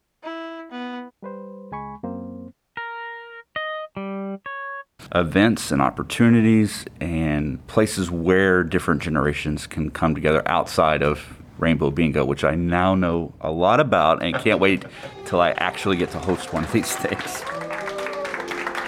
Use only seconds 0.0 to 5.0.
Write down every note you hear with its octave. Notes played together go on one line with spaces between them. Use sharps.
E4
B3
G3 B4 C5
C#2 G#3 G#5 B5 C#6
F#2 A#3 C4 C5
A#4
D#5
G3
C#5